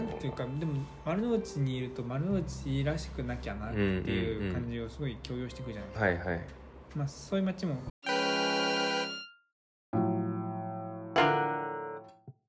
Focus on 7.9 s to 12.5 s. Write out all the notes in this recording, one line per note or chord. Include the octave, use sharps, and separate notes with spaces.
F3 G#3 C#4 B4 G5 F6
A2 F3 F#3
D3 E3 F4 A#4 F#5